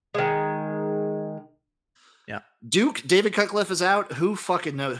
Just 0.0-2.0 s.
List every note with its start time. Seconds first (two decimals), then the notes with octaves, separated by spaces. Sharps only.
0.14 D#3 G#3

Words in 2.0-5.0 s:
Yeah. Duke, David Cutcliffe is out. Who fucking knows?